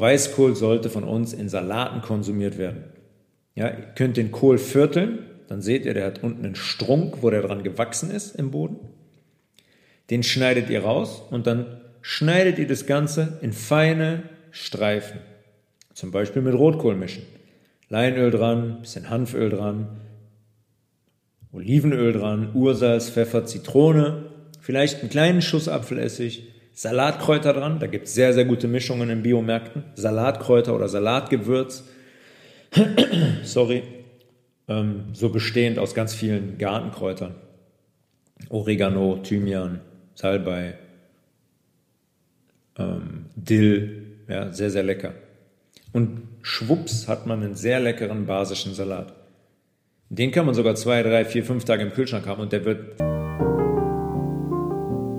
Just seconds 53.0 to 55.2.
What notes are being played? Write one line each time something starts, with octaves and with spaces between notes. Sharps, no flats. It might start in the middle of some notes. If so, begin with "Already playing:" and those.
Already playing: D#2 D#3 A#3 D5
D2 C3 F3 A#4
G#4
G4
D2 D3 F3 C4
F4
G4
A#2 G3 C4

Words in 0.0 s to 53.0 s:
Weißkohl sollte von uns in Salaten konsumiert werden. Ja, ihr könnt den Kohl vierteln, dann seht ihr, der hat unten einen Strunk, wo der dran gewachsen ist im Boden. Den schneidet ihr raus und dann schneidet ihr das Ganze in feine Streifen. Zum Beispiel mit Rotkohl mischen. Leinöl dran, bisschen Hanföl dran, Olivenöl dran, Ursalz, Pfeffer, Zitrone, vielleicht einen kleinen Schuss Apfelessig, Salatkräuter dran. Da gibt es sehr, sehr gute Mischungen in Biomärkten. Salatkräuter oder Salatgewürz. Sorry ähm, so bestehend aus ganz vielen Gartenkräutern. Oregano, Thymian, Salbei, ähm, Dill, ja, sehr, sehr lecker. Und schwupps hat man einen sehr leckeren basischen Salat. Den kann man sogar zwei, drei, vier, fünf Tage im Kühlschrank haben und der wird